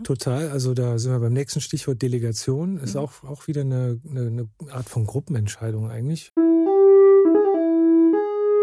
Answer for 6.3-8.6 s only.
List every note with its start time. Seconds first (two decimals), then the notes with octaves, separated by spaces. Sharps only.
6.37 E4
6.66 G4
7.25 E4
7.35 G#4
7.45 G4
7.54 E4
8.13 G#4